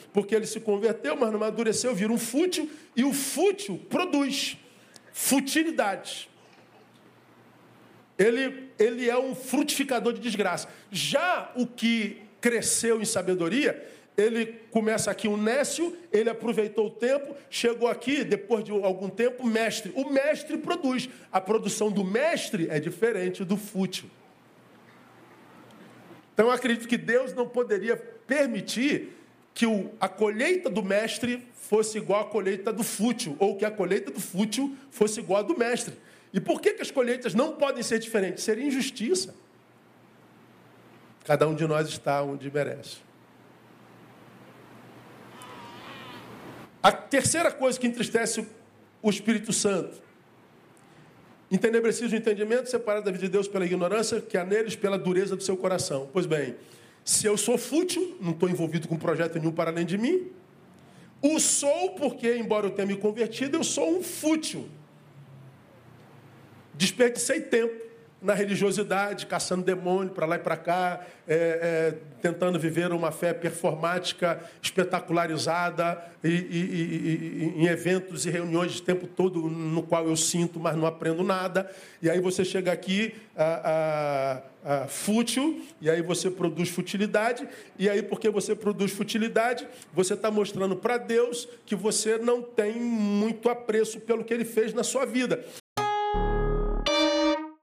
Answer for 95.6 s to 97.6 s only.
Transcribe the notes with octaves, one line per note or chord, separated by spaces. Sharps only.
G#4
D1
D#4 D5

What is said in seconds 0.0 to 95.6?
Porque ele se converteu, mas não amadureceu, vira um fútil, e o fútil produz futilidade ele, ele é um frutificador de desgraça. Já o que cresceu em sabedoria, ele começa aqui um nécio, ele aproveitou o tempo, chegou aqui, depois de algum tempo, mestre. O mestre produz. A produção do mestre é diferente do fútil. Então eu acredito que Deus não poderia permitir que o, a colheita do mestre fosse igual à colheita do fútil, ou que a colheita do fútil fosse igual à do mestre. E por que, que as colheitas não podem ser diferentes? Seria injustiça. Cada um de nós está onde merece. A terceira coisa que entristece o Espírito Santo. Entenebrecidos o entendimento, separado da vida de Deus pela ignorância, que há neles pela dureza do seu coração. Pois bem, se eu sou fútil, não estou envolvido com projeto nenhum para além de mim, o sou porque, embora eu tenha me convertido, eu sou um fútil. Desperdicei tempo na religiosidade, caçando demônio para lá e para cá, é, é, tentando viver uma fé performática, espetacularizada, e, e, e, em eventos e reuniões o tempo todo no qual eu sinto, mas não aprendo nada. E aí você chega aqui a, a fútil, e aí você produz futilidade, e aí porque você produz futilidade, você está mostrando para Deus que você não tem muito apreço pelo que Ele fez na sua vida.